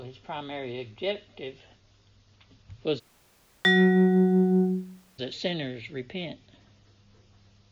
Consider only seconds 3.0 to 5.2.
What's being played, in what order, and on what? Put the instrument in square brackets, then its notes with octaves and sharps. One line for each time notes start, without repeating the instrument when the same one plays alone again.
[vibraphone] F#3 F#4